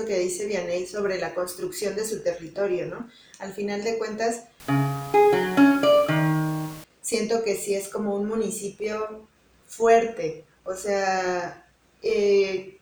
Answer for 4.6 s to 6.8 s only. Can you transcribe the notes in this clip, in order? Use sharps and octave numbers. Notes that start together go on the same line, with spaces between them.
C#3
G#4
F#3
C#4
D5
D#3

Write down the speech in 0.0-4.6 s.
que dice Vianey sobre la construcción de su territorio, ¿no? Al final de cuentas,